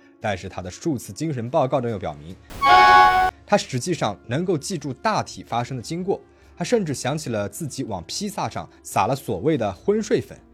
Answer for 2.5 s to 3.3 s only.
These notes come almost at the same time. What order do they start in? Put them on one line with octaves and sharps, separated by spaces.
C#6 G#5 F#5